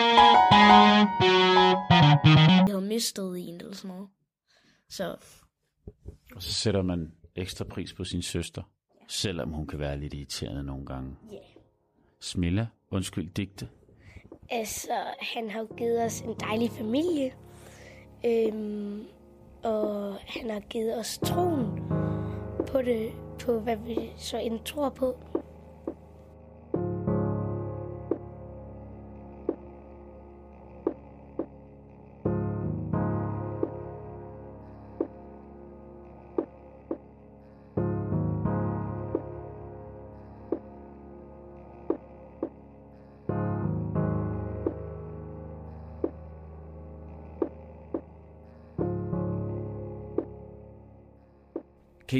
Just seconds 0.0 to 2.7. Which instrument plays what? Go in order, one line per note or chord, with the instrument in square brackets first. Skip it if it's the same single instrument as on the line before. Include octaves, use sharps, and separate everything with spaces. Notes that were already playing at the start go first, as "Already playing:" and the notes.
Already playing: [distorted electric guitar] A#3
[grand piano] G#5 B5
F#5 A#5
[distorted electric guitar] G#3 [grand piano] G#5 B5
[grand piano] G#5
F#5 A#5
[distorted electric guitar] F#3
[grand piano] G#5 B5
[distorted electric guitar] F3 [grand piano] F#5 A#5
[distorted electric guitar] D3
D#3
D#3
F#3